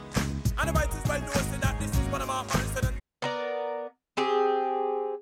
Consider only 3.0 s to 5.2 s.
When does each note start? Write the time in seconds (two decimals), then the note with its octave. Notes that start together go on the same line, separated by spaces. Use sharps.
3.22 B3 A#4 D5
4.17 C4 G4 G#4